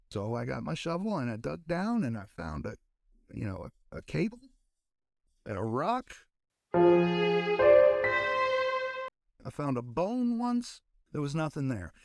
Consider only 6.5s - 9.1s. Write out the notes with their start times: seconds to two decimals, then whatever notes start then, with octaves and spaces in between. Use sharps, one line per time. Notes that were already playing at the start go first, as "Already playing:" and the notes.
6.74 F3 G#4
7.59 C5 D5
8.04 C5 B6